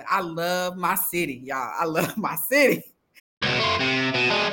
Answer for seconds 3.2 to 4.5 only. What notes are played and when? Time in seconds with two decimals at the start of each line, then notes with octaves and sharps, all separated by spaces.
3.42 C#2 B2
3.59 A3 F4
3.80 C3
4.14 B2
4.30 G#3 D4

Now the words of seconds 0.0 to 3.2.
I love my city, y'all. I love my city.